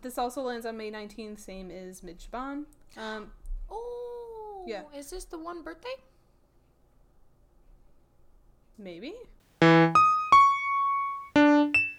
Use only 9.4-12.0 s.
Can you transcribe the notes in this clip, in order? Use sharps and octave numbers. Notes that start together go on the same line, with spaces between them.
E3
D#6
C#6
D4
E7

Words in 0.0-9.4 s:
this also lands on May 19th, same as Mid Shaban. Um, Oh, Yeah. Is this the one birthday? maybe?